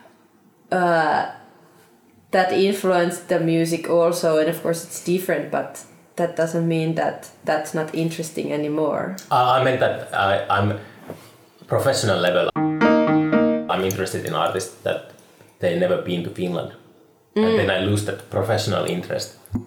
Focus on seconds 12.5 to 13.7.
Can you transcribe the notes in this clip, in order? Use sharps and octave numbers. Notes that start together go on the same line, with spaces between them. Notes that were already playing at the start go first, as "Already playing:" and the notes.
D#3
A#3 D#4
D#3
A#3 D#4